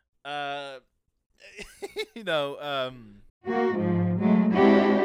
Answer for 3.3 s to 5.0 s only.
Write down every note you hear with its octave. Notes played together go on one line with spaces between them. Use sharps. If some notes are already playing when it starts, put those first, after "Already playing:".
A#3 F#4
G#2 F3
F#3 G#3 A3
G#3 C4 D4 E4 F#4 G4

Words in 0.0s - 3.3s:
Uh, you know, um,